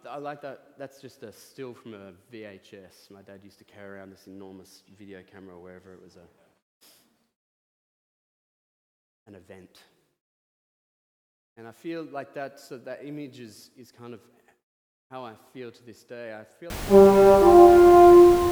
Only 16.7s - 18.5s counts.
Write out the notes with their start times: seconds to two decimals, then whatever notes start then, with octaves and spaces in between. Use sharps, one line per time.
16.89 G3
17.42 F4